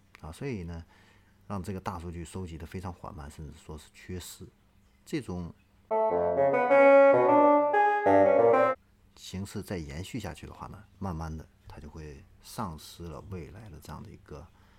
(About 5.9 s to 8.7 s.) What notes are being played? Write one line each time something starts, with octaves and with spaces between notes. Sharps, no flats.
A3
F2
C#3
B3
C#4
B2
D4
G#4
G2
C#4
A#2
C4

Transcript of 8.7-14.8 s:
形式再延续下去的话呢，慢慢的它就会丧失了未来的这样的一个